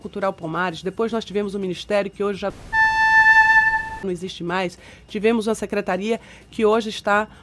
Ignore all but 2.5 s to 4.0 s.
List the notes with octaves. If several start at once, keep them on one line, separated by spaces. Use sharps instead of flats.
A5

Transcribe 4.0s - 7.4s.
não existe mais. Tivemos uma secretaria que hoje está